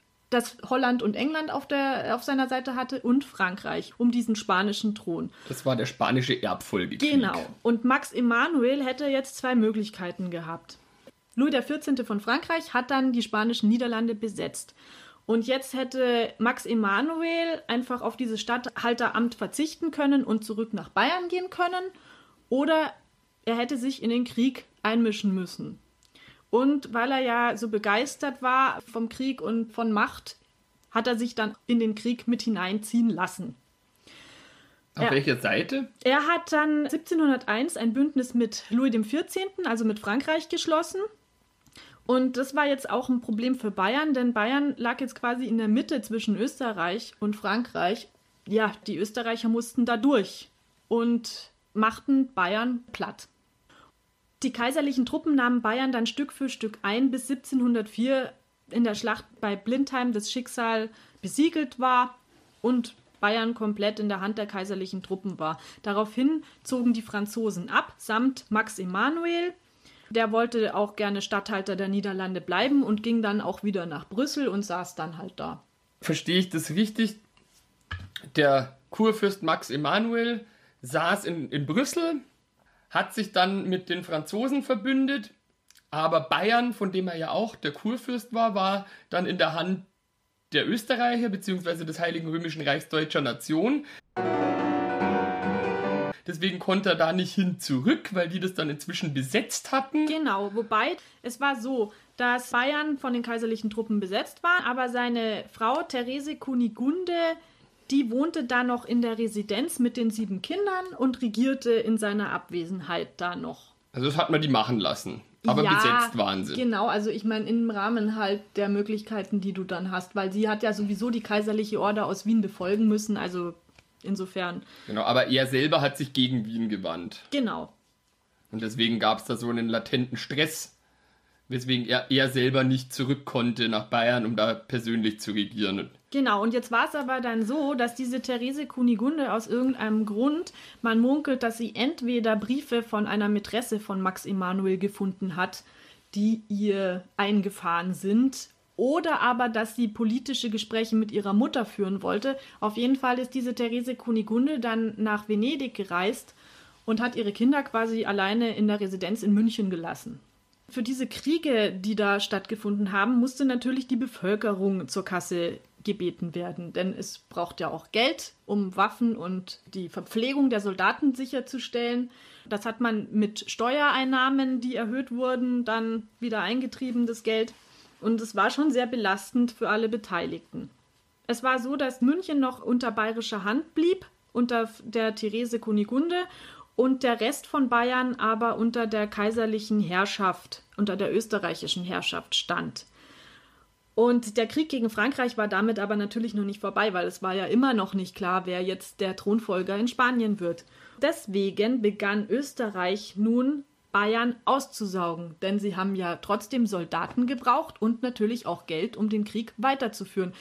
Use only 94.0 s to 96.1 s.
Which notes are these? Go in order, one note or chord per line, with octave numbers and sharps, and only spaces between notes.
A#2 F#3 F#4
E4
D4
C#4 E4
A#2 F#3 D4 F#4
B4
F#2 E3 G3 F#4 A#4
F#2 E3 G3 B4
A#4
G4 B4
D3 G3 B4 D5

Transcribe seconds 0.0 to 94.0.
das Holland und England auf, der, auf seiner Seite hatte, und Frankreich um diesen spanischen Thron. Das war der spanische Erbfolgekrieg. Genau. Und Max Emanuel hätte jetzt zwei Möglichkeiten gehabt. Louis XIV. von Frankreich hat dann die spanischen Niederlande besetzt. Und jetzt hätte Max Emanuel einfach auf dieses Statthalteramt verzichten können und zurück nach Bayern gehen können. Oder er hätte sich in den Krieg einmischen müssen. Und weil er ja so begeistert war vom Krieg und von Macht, hat er sich dann in den Krieg mit hineinziehen lassen. Auf welcher Seite? Er hat dann 1701 ein Bündnis mit Louis XIV., also mit Frankreich, geschlossen. Und das war jetzt auch ein Problem für Bayern, denn Bayern lag jetzt quasi in der Mitte zwischen Österreich und Frankreich. Ja, die Österreicher mussten da durch und machten Bayern platt. Die kaiserlichen Truppen nahmen Bayern dann Stück für Stück ein, bis 1704 in der Schlacht bei Blindheim das Schicksal besiegelt war und Bayern komplett in der Hand der kaiserlichen Truppen war. Daraufhin zogen die Franzosen ab, samt Max Emanuel. Der wollte auch gerne Statthalter der Niederlande bleiben und ging dann auch wieder nach Brüssel und saß dann halt da. Verstehe ich das richtig? Der Kurfürst Max Emanuel saß in, in Brüssel, hat sich dann mit den Franzosen verbündet, aber Bayern, von dem er ja auch der Kurfürst war, war dann in der Hand der Österreicher bzw. des Heiligen Römischen Reichs Deutscher Nation.